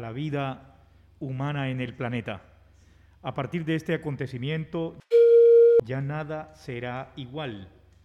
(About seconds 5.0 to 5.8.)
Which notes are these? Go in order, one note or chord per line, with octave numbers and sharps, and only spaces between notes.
A#4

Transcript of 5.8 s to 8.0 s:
ya nada será igual,